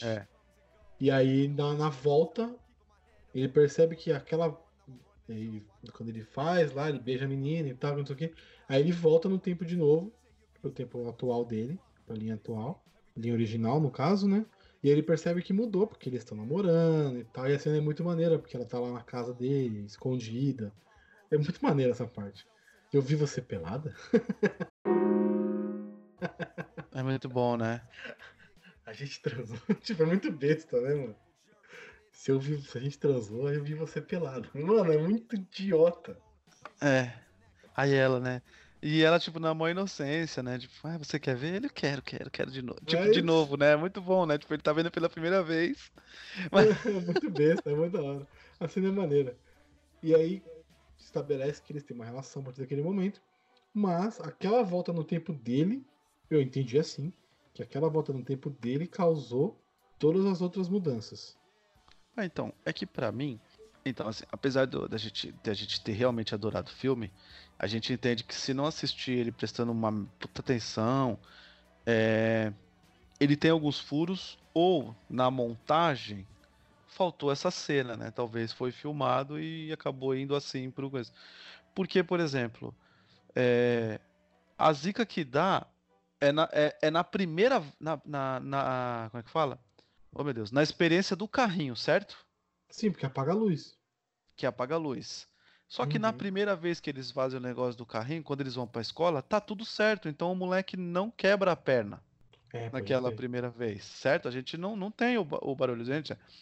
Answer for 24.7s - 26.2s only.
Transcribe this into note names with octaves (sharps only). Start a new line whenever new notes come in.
F3 G#3 D#4 F#4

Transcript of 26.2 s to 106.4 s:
É muito bom, né? A gente transou. tipo, é muito besta, né, mano? Se, eu vi, se a gente transou, eu vi você pelado. Mano, é muito idiota. É. Aí ela, né? E ela, tipo, na maior inocência, né? Tipo, ah, você quer ver? Ele, quero, quero, quero de novo. Tipo, É de isso. novo, né? É muito bom, né? Tipo, ele tá vendo pela primeira vez. Mas- É muito besta, é muito da hora. A cena é maneira. E aí estabelece que eles têm uma relação a partir daquele momento. Mas aquela volta no tempo dele, eu entendi assim, que aquela volta no tempo dele causou todas as outras mudanças. Ah, então, é que pra mim, então, assim, apesar do- da gente, da gente ter realmente adorado o filme, a gente entende que se não assistir ele prestando uma puta atenção, é, ele tem alguns furos, ou na montagem faltou essa cena, né? Talvez foi filmado e acabou indo assim pro coisa. Porque, por exemplo, é, a zica que dá é na, é, é na primeira. Na, na, na- Como é que fala? Oh meu Deus, na experiência do carrinho, certo? Sim, porque apaga a luz. Que apaga a luz. Só que na Uhum. primeira vez que eles fazem o negócio do carrinho, quando eles vão pra escola, tá tudo certo. Então o moleque não quebra a perna É, naquela ser. primeira vez, certo? A gente não, não tem o, o barulho, gente.